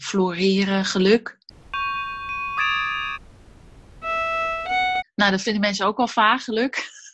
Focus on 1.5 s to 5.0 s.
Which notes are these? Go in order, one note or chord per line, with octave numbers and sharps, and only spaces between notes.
C#6 G6 D#7 F7
D#7
D6 D#6 G#6 A6 D7 E7
E5
F#5